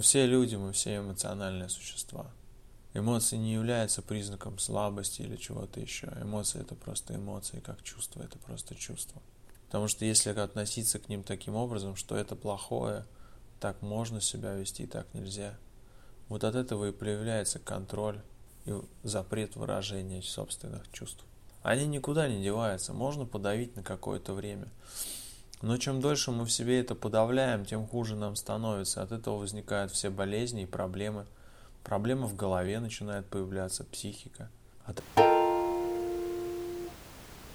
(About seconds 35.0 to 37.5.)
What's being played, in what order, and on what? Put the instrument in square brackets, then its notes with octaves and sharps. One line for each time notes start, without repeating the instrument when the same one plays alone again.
[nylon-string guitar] F4 A4 A#4 D#5 G5